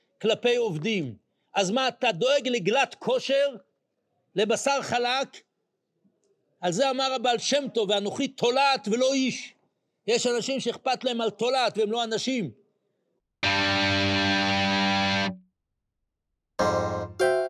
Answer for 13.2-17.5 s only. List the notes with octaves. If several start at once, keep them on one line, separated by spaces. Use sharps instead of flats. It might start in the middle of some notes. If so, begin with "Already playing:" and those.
G2 G3
F2 G#2 G3
F#4 C5 E5 F5 G5